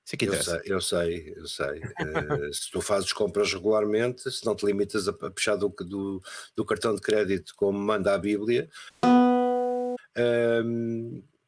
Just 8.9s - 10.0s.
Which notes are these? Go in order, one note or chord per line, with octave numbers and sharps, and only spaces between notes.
B3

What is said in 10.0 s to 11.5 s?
uh,